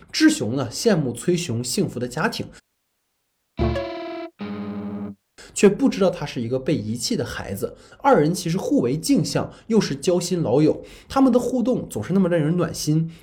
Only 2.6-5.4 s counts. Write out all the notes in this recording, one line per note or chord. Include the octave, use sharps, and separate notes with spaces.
D2 A#2 A3 E4 F4
C#5
G2 G#3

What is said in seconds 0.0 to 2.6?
智雄呢，羡慕崔雄幸福的家庭，